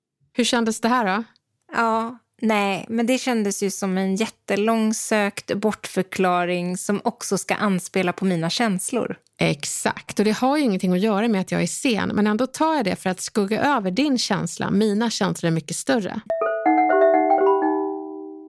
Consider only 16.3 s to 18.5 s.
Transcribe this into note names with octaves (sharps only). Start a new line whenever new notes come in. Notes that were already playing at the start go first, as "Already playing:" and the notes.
Already playing: E5
A4 C5
D#4 F#5
F#5
G4 C5 E5
E5
D#4 F#5
G5
G4 C5
B5
D#4 G5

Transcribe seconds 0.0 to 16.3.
Hur kändes det här då? Ja, nej, men det kändes ju som en jättelångsökt bortförklaring som också ska anspela på mina känslor. Exakt, och det har ju ingenting att göra med att jag är sen, men ändå tar jag det för att skugga över din känsla. Mina känslor är mycket större.